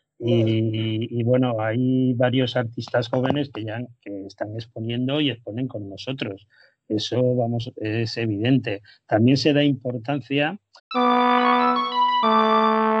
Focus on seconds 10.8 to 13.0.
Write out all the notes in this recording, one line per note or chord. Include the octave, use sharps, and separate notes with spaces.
E6
B3 D6
B5
C#6
D6
E6
C#6
B5
B5
A3 D6